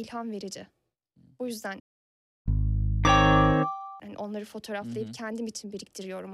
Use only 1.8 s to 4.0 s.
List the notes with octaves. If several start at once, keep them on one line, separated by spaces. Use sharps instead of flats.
G#1
D#3 C4 C#5 G5 D6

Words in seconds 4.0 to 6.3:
hani onları fotoğraflayıp Hı hı. kendim için biriktiriyorum